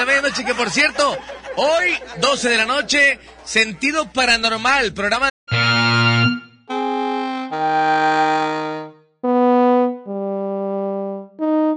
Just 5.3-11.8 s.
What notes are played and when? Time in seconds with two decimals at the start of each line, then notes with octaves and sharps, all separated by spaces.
5.52 A#2 F6
6.70 C4 G#4
7.52 D#3 G5
9.24 B3
10.08 G3
11.40 D#4